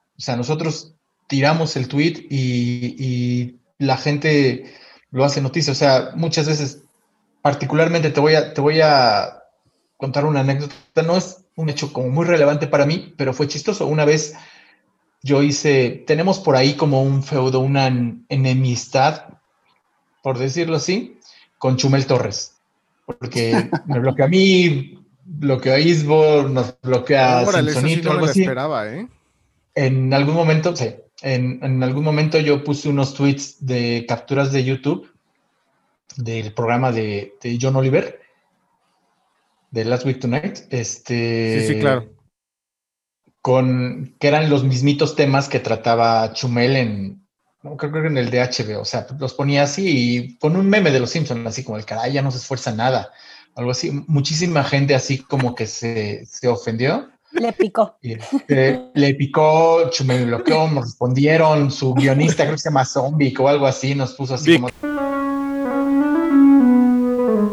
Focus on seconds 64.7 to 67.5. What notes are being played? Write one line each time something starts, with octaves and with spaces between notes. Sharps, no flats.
D4
C#4
C#4
B3
C#4
C#4
D4
E4
C#4
B3
B3
A3
G#3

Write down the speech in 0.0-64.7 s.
O sea, nosotros tiramos el tweet y, la gente lo hace noticia. O sea, muchas veces, particularmente te voy a, te voy a contar una anécdota. No es un hecho como muy relevante para mí, pero fue chistoso. Una vez yo hice, tenemos por ahí como un feudo, una enemistad por decirlo así, con Chumel Torres. Porque me bloquea a mí, bloquea a Isbo, nos bloquea a Simpsonito, algo así. esperaba, ¿eh? En algún momento, sí, en, en, algún momento yo puse unos tweets de capturas de YouTube del programa de, de John Oliver, de Last Week Tonight. Este, sí, sí, claro. Con que eran los mismitos temas que trataba Chumel en, creo que en el de HBO, o sea, los ponía así y con un meme de los Simpsons, así como el caray, ya no se esfuerza nada, algo así. Muchísima gente así como que se, se ofendió. Le picó. Este, le picó, me bloqueó, nos respondieron, su guionista, creo que se llama Zombie o algo así, nos puso así como